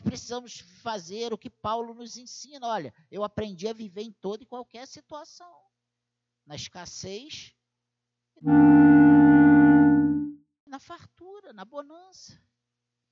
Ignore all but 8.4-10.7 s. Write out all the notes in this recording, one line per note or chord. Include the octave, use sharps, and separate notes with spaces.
F2 D#3 A3 A#3 C#4 D4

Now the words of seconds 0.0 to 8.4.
precisamos fazer o que Paulo nos ensina. Olha, eu aprendi a viver em toda e qualquer situação, na escassez e